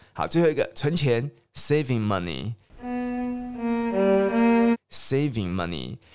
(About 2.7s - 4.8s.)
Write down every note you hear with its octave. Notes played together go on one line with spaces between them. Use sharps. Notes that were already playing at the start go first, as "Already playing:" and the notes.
B3
A#3
G3
A#3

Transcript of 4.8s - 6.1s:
Saving money。